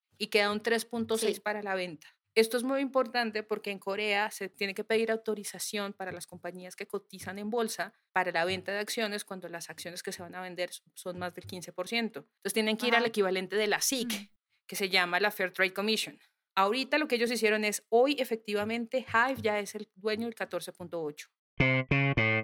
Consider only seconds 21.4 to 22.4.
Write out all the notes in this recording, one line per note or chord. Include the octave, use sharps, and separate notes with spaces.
C3
C#3
A2